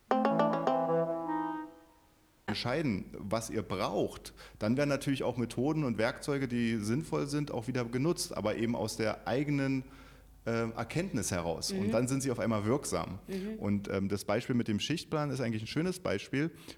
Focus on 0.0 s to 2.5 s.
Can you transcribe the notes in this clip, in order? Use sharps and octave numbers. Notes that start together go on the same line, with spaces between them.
A3 C4
C#4
E3
D4
E3 C#4
E3 C4
E3
E3
D#4